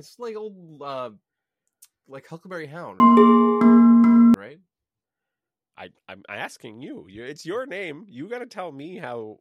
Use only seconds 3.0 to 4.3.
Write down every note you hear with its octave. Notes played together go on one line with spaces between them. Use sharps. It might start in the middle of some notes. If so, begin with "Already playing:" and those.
Already playing: A#3 C6
G#4
A#3
A#3